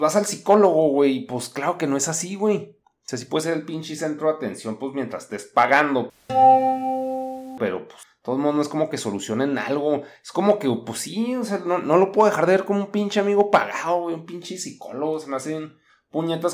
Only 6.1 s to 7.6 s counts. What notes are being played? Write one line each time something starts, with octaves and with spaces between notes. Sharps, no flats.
C4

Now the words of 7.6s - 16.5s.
pero pues todo el mundo no es como que solucionen algo. Es como que, pues sí, o sea, no, lo puedo dejar de ver como un pinche amigo pagado, güey, un pinche psicólogo. Se me hacen puñetas